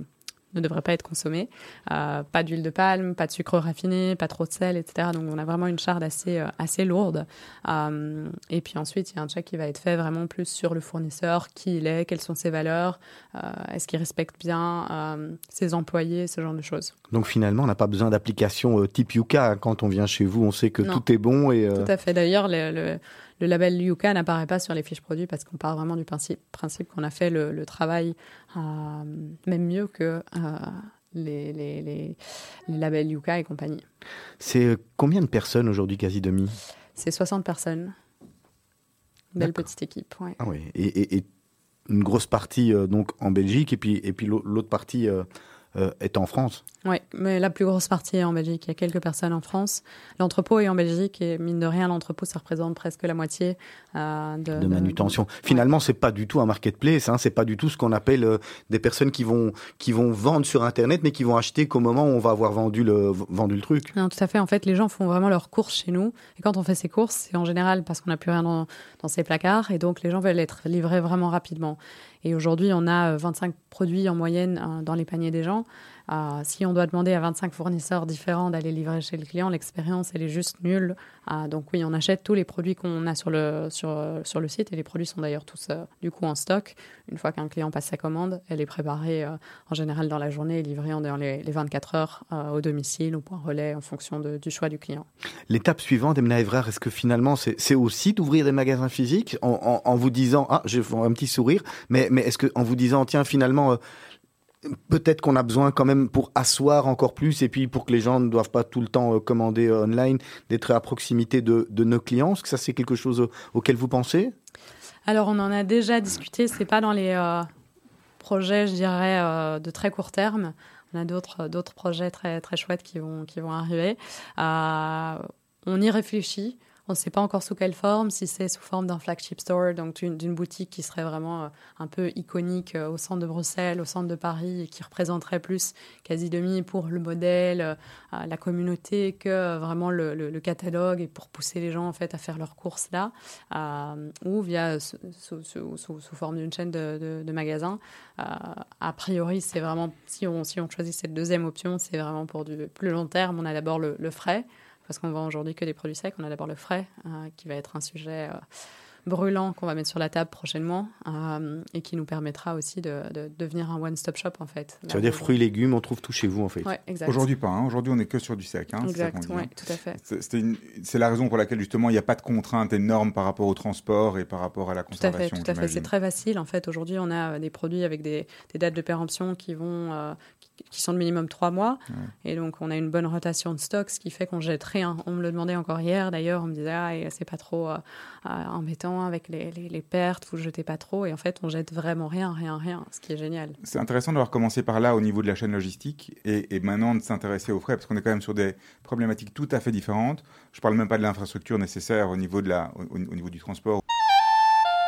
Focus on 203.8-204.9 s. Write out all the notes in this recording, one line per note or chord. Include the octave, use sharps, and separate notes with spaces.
A#5
A5
G5
A5
F5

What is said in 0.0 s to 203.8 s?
ne devrait pas être consommé. Euh, pas d'huile de palme, pas de sucre raffiné, pas trop de sel, etc. Donc on a vraiment une charge assez, euh, assez lourde. Euh, et puis ensuite, il y a un check qui va être fait vraiment plus sur le fournisseur, qui il est, quelles sont ses valeurs, est-ce qu'il respecte bien ses employés, ce genre de choses. Donc finalement, on n'a pas besoin d'application type Yuka. Quand on vient chez vous, on sait que tout est bon. Et, Tout à fait. D'ailleurs, le, le le label Yuka n'apparaît pas sur les fiches produits parce qu'on part vraiment du principe, principe qu'on a fait le, travail euh, même mieux que euh, les, les, les, labels Yuka et compagnie. C'est euh, combien de personnes aujourd'hui, quasi demi? C'est 60 personnes. Belle petite équipe, ouais. Ah oui, et, et, une grosse partie donc en Belgique et puis, et puis l'autre partie est en France. Oui, mais la plus grosse partie est en Belgique. Il y a quelques personnes en France. L'entrepôt est en Belgique et mine de rien, l'entrepôt, ça représente presque la moitié euh, de, de, manutention. Finalement, c'est pas du tout un marketplace. Hein, c'est pas du tout ce qu'on appelle euh, des personnes qui vont qui vont vendre sur Internet, mais qui vont acheter qu'au moment où on va avoir vendu le vendu le truc. Non, tout à fait. En fait, les gens font vraiment leurs courses chez nous. Et quand on fait ces courses, c'est en général parce qu'on n'a plus rien dans, dans ces placards et donc les gens veulent être livrés vraiment rapidement. Et aujourd'hui, on a 25 euh, produits en moyenne dans les paniers des gens. Euh, si on doit demander à 25 fournisseurs différents d'aller livrer chez le client, l'expérience, elle est juste nulle. Euh, donc oui, on achète tous les produits qu'on a sur le, sur, sur le site et les produits sont d'ailleurs tous euh, du coup en stock. Une fois qu'un client passe sa commande, elle est préparée en général dans la journée et livrée dans les, les 24 heures au domicile ou point relais en fonction de, du choix du client. L'étape suivante, Emna Evrard, est-ce que finalement c'est aussi d'ouvrir des magasins physiques en, en, vous disant, ah, j'ai un petit sourire, mais, mais est-ce que en vous disant, tiens, finalement, peut-être qu'on a besoin quand même pour asseoir encore plus et puis pour que les gens ne doivent pas tout le temps euh, commander euh, online, d'être à proximité de, nos clients. Est-ce que ça c'est quelque chose auquel vous pensez? Alors on en a déjà discuté, c'est pas dans les euh, projets, je dirais, de très court terme. On a d'autres projets très très chouettes qui vont arriver. on y réfléchit. On ne sait pas encore sous quelle forme, si c'est sous forme d'un flagship store, donc d'une boutique qui serait vraiment euh, un peu iconique euh, au centre de Bruxelles, au centre de Paris, et qui représenterait plus quasi demi pour le modèle, euh, la communauté, que vraiment le, catalogue et pour pousser les gens en fait à faire leurs courses là, ou via sous, forme d'une chaîne de, magasins. a priori, c'est vraiment si on si on choisit cette deuxième option, c'est vraiment pour du plus long terme. On a d'abord le frais parce qu'on vend aujourd'hui que des produits secs. On a d'abord le frais, euh, qui va être un sujet euh, brûlant qu'on va mettre sur la table prochainement euh, et qui nous permettra aussi de, devenir un one-stop shop en fait. Ça veut dire fruits, légumes, on trouve tout chez vous en fait. Ouais, Aujourd'hui pas, hein. aujourd'hui on est que sur du sec. Hein, exact, oui, tout à fait. C'est la raison pour laquelle justement il n'y a pas de contraintes énormes par rapport au transport et par rapport à la conservation. Tout à fait, tout à fait. C'est très facile en fait. Aujourd'hui on a des produits avec des, dates de péremption qui vont, qui sont de minimum trois mois. Et donc, on a une bonne rotation de stock, ce qui fait qu'on jette rien. On me le demandait encore hier, d'ailleurs. On me disait, ah, c'est pas trop euh, euh, embêtant avec les, les, pertes, vous jetez pas trop. Et en fait, on jette vraiment rien, rien, rien, ce qui est génial. C'est intéressant d'avoir commencé par là au niveau de la chaîne logistique et, et maintenant de s'intéresser aux frais, parce qu'on est quand même sur des problématiques tout à fait différentes. Je parle même pas de l'infrastructure nécessaire au niveau, de la, au, niveau du transport